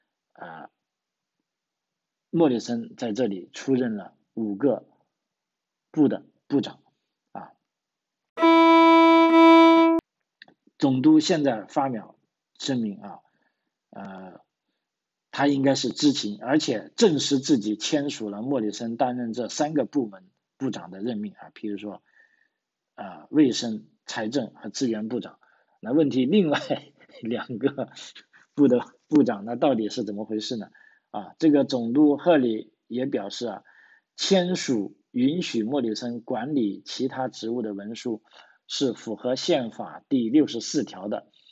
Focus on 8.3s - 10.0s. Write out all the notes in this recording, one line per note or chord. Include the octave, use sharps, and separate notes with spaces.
E4
E4